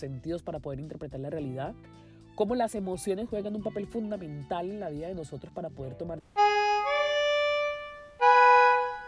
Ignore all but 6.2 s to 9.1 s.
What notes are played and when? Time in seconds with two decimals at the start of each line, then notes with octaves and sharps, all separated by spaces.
6.38 G#4
6.85 D5
8.22 B4 G#5